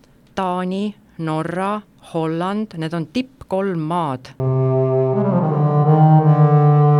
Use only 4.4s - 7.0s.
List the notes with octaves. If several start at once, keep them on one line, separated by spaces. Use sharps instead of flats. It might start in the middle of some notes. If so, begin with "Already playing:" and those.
Already playing: C3
G#3
G3
F3
D#3
D3
D#3
D3